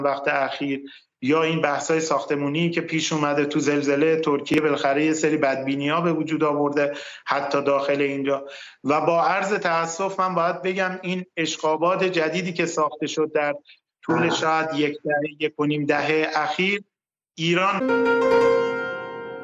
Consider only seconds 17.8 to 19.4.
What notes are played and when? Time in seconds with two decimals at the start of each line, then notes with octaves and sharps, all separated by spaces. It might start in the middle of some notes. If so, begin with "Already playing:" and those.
Already playing: C4
17.89 A#4
18.05 A#4
18.21 C5
18.31 A#4
18.41 C5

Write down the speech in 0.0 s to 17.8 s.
وقت اخیر یا این بحث ساختمونی که پیش اومده تو زلزله ترکیه بالاخره یه سری بدبینی ها به وجود آورده حتی داخل اینجا. و با عرض تاسف من باید بگم این اشقابات جدیدی که ساخته شد در طول شاید یک دهه یک و نیم دهه اخیر ایران